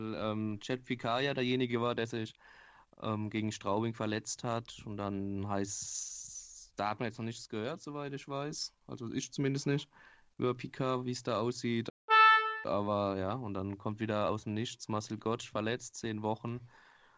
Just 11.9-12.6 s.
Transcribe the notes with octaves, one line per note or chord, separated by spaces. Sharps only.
A4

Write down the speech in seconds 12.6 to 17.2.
Aber ja, und dann kommt wieder aus dem Nichts Marcel Gottsch verletzt, zehn Wochen.